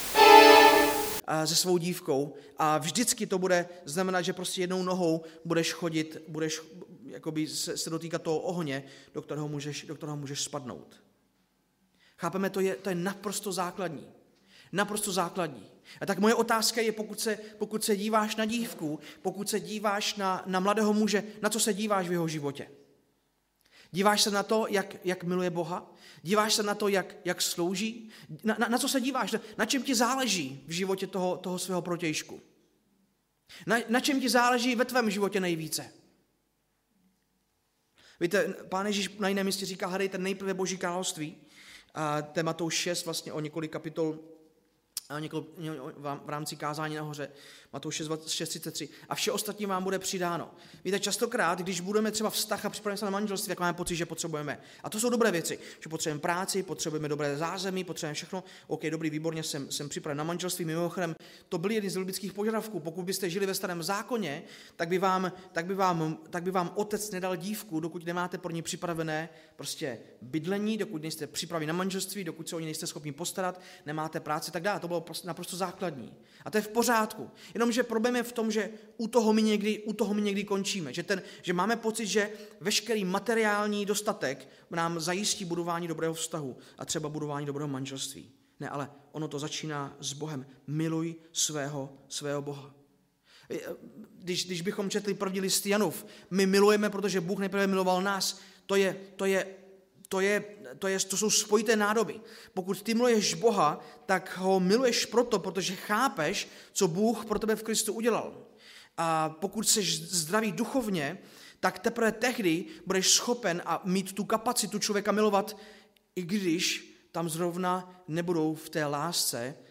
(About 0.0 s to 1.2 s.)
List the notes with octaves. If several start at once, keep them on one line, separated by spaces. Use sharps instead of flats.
D4 E4 G#4 A4 A5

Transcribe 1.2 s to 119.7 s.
se svou dívkou a vždycky to bude znamenat, že prostě jednou nohou budeš chodit, budeš jakoby se, se dotýkat toho ohně, do kterého můžeš, do kterého můžeš spadnout. Chápeme, to je, to je naprosto základní. Naprosto základní. A tak moje otázka je, pokud se, pokud se díváš na dívku, pokud se díváš na, na mladého muže, na co se díváš v jeho životě? Díváš se na to, jak, jak miluje Boha? Díváš se na to, jak, jak slouží? Na, na, na co se díváš? Na čem ti záleží v životě toho, toho svého protějšku? Na, na čem ti záleží ve tvém životě nejvíce? Víte, pán Ježíš na jiném místě říká, hledejte nejprve Boží království. A tématou 6 vlastně o několik kapitol v rámci kázání nahoře, Matouš 6.33. A vše ostatní vám bude přidáno. Víte, častokrát, když budeme třeba vztah a připravíme se na manželství, tak máme pocit, že potřebujeme. A to jsou dobré věci, že potřebujeme práci, potřebujeme dobré zázemí, potřebujeme všechno. OK, dobrý, výborně, jsem, jsem připraven na manželství. Mimochodem, to byl jeden z libických požadavků. Pokud byste žili ve starém zákoně, tak by vám, tak by vám, tak by vám otec nedal dívku, dokud nemáte pro ní připravené prostě bydlení, dokud nejste připraveni na manželství, dokud se o ní nejste schopni postarat, nemáte práci, tak dále. To bylo naprosto základní. A to je v pořádku. Jenomže problém je v tom, že u toho my někdy, u toho my někdy končíme. Že, ten, že máme pocit, že veškerý materiální dostatek nám zajistí budování dobrého vztahu a třeba budování dobrého manželství. Ne, ale ono to začíná s Bohem. Miluj svého, svého Boha. Když, když bychom četli první list Janův, my milujeme, protože Bůh nejprve miloval nás, to je, to je to, je, to, je, to jsou spojité nádoby. Pokud ty miluješ Boha, tak ho miluješ proto, protože chápeš, co Bůh pro tebe v Kristu udělal. A pokud jsi zdravý duchovně, tak teprve tehdy budeš schopen a mít tu kapacitu člověka milovat, i když tam zrovna nebudou v té lásce